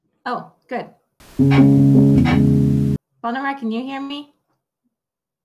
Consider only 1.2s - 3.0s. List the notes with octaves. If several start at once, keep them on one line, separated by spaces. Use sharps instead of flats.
C#3
G#3 C#4
C#3
G#3 C#4
E2
C#3 G#3